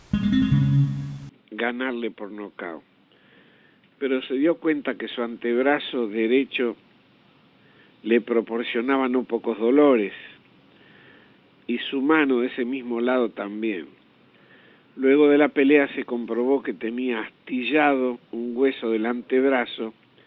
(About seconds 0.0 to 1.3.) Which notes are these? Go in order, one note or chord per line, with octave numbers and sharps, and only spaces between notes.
G#3
A#3
C4
G#3
C#3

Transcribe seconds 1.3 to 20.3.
ganarle por nocaut. Pero se dio cuenta que su antebrazo derecho le proporcionaba no pocos dolores y su mano de ese mismo lado también. Luego de la pelea se comprobó que tenía astillado un hueso del antebrazo